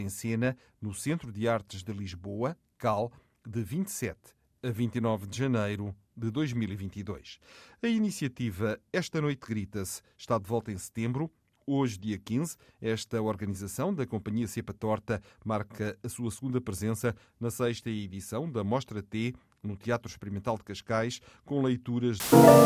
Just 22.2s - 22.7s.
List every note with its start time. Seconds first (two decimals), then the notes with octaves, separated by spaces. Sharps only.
22.32 C#3 E3 A#3 A#4
22.43 E5
22.48 D5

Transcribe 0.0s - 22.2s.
em cena no Centro de Artes de Lisboa, CAL, de 27 a 29 de janeiro de 2022. A iniciativa Esta Noite Grita-se está de volta em setembro. Hoje, dia 15, esta organização da Companhia Cepa Torta marca a sua segunda presença na sexta edição da Mostra T no Teatro Experimental de Cascais, com leituras